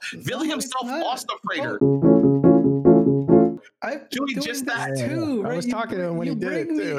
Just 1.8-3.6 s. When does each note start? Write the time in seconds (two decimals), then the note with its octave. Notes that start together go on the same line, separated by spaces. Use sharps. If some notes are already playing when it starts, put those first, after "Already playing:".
1.81 C#3
2.02 E3 A3 C#4 F4
2.23 C#3
2.43 E3 A3 C#4 F4
2.64 C#3
2.85 E3 A3 C#4 F4
3.06 C#3
3.27 E3 A3 C#4 F4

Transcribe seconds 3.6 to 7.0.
Bo, I've Doing been just this that. Yeah, too. I was You talking to him when he did it, bring too.